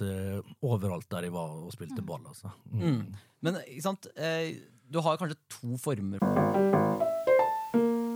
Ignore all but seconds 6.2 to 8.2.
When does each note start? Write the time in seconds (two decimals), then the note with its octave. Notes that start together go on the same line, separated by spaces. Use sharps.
6.22 G1
6.36 G#1
6.54 G3
6.73 G#1
7.00 E5
7.27 C5
7.39 A5
7.74 A#3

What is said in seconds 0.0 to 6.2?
eh, overalt der jeg var og spilte ball. Altså. Mm. Men ikke sant, eh, du har kanskje to former